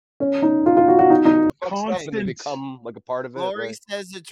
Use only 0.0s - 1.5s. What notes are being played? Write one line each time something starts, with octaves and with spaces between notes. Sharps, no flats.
C#4
D#4
F4
F4
F#4
F#4
D#4
D#4